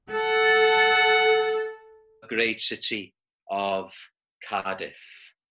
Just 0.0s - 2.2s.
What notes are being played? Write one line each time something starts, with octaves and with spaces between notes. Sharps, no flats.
A4 F#5